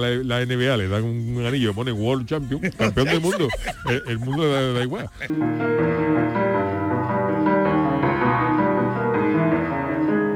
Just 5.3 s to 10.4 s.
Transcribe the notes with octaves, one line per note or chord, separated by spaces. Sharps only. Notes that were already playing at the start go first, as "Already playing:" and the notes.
Already playing: D#3
A#2
A#3
E2
D#3
A#2
G3
G2
D#3
B2
G3
D#3
G3
D#2
C#3
C#2
B2
D#3
G3
B2
A#3
G#2
E3
E2
C#3
D#3
G#3